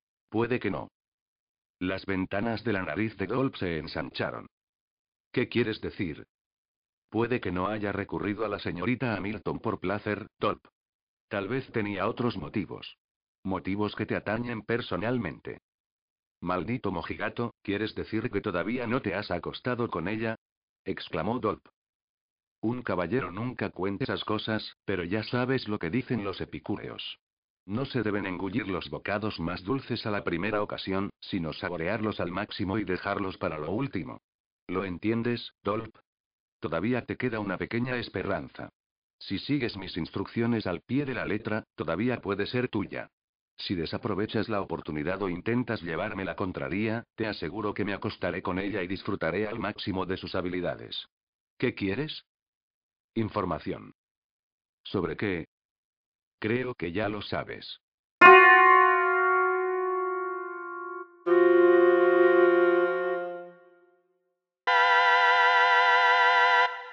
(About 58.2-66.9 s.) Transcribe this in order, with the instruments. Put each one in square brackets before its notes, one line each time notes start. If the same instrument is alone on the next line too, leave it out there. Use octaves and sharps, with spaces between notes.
[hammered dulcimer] F4 F#4
[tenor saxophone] F3 [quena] F4 [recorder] F#4
[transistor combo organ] B4 F5 G5 A5 B5